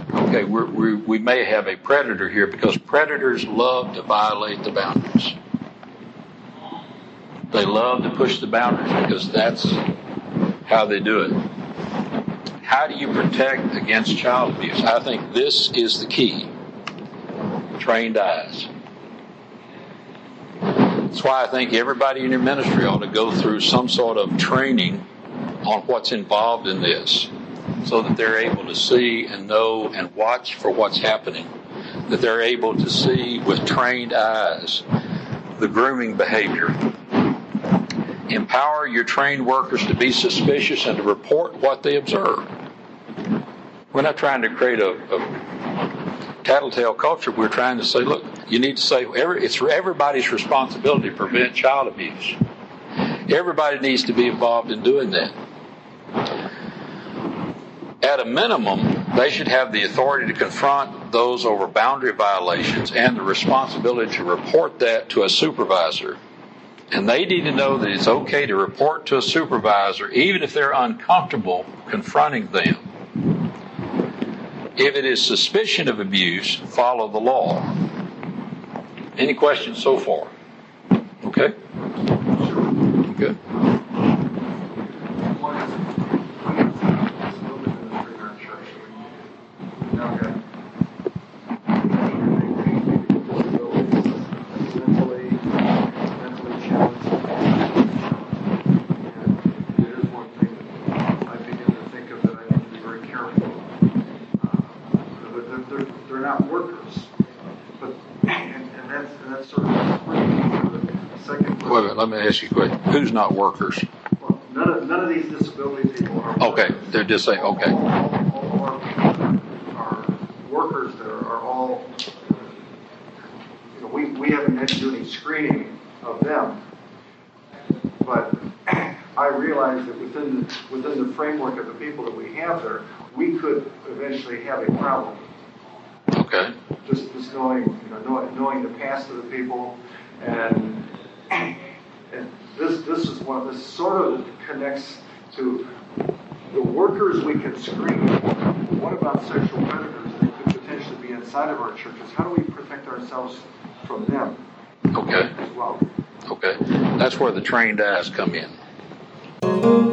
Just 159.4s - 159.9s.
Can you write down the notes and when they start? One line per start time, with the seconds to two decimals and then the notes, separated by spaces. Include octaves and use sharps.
159.42 F#3 G#3
159.63 G#3 A#3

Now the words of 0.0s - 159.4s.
Okay, we're, we may have a predator here because predators love to violate the boundaries. They love to push the boundaries because that's how they do it. How do you protect against child abuse? I think this is the key. Trained eyes. That's why I think everybody in your ministry ought to go through some sort of training on what's involved in this so that they're able to see and know and watch for what's happening. That they're able to see with trained eyes the grooming behavior. Empower your trained workers to be suspicious and to report what they observe. We're not trying to create a, a tattletale culture, we're trying to say, look, you need to say every, it's everybody's responsibility to prevent child abuse. Everybody needs to be involved in doing that. At a minimum, they should have the authority to confront those over boundary violations and the responsibility to report that to a supervisor. And they need to know that it's okay to report to a supervisor, even if they're uncomfortable confronting them. If it is suspicion of abuse, follow the law. Any questions so far? Okay? Good. they're not workers. But, and, and that's, and that's sort of the second Wait a minute, ask you a question. Who's not workers? Well, none of, none of these disability people are. Okay, they're just saying, okay. All, all, all our workers that are, are all, you know, we, we haven't had to do any screening of them. But I realize that within, the- within the framework of the people that we have there, we could eventually have a problem. Okay. just, just knowing, you know, knowing, knowing the past of the people, and and this this is one. This sort of connects to the workers we can screen. What about sexual predators that could potentially be inside of our churches? How do we protect ourselves from them Okay. as well? Okay. That's where the trained eyes come in.